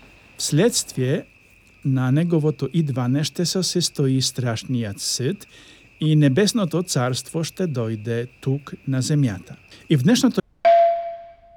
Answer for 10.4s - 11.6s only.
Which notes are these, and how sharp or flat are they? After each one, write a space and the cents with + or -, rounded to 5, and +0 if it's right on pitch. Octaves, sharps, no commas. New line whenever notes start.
F5 -45